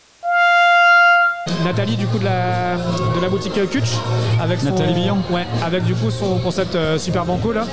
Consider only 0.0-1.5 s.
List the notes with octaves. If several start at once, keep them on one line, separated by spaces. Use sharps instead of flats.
F5